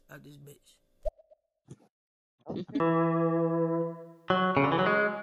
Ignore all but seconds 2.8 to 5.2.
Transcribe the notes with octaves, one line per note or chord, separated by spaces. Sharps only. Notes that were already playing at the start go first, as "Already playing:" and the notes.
Already playing: E3
F#3
C#3
D3
E3
F#3
G#3